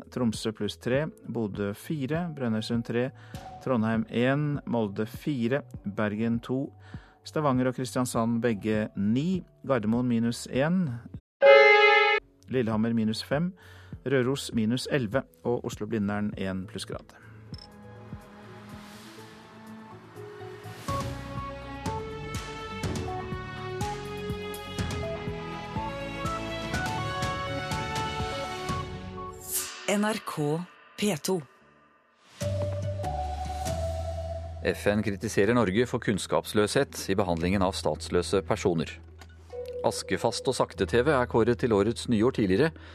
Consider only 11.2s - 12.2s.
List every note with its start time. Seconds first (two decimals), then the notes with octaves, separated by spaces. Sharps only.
11.42 G#4 A4 C5 C#5